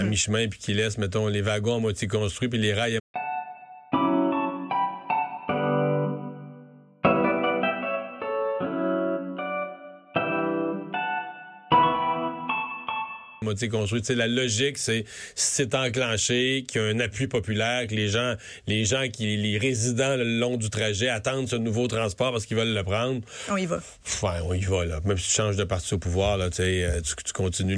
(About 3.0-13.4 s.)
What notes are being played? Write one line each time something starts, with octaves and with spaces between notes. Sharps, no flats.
F#5 A5
F#3 C#4 E4 B5 D6
A5 C#6
G5 B5
F#5 A5
D3 G3 B3 D5 F#5
G3 B3 E4 C#5 E5
B4 D5
D5 F#5
E5 G5
C#5 E5
A4 C#5
F#3 C#4 E4
D5 F#5
E3 G3 D4 E5 G5
F#5 A5
E3 B3 E4 B5
C#6
G5 B5
A5 C#6
A5 C#6